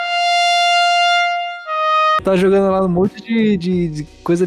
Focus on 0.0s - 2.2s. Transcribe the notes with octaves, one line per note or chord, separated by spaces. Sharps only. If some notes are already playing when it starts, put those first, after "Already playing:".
Already playing: F5
D#5